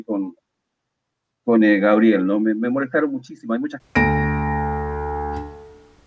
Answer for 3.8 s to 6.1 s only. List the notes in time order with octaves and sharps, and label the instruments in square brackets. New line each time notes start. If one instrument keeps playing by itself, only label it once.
[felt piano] D2 A#6 D7